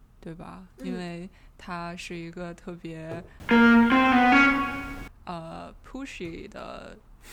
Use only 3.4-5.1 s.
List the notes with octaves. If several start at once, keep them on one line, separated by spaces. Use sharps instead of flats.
A#3
C4
B3
C#4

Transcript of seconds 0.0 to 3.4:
对吧？因为她是一个特别